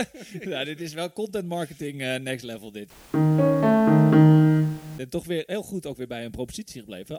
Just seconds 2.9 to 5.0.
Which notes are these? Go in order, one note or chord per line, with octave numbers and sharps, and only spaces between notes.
D#3
C#4
A3
D#3
D#3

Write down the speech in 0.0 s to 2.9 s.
Ja, dit is wel content marketing eh, next level dit.